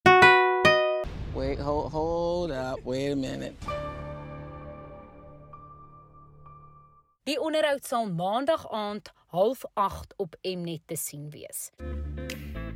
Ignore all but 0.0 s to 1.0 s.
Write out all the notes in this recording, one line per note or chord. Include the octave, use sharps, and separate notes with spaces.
F#4
B4
D#5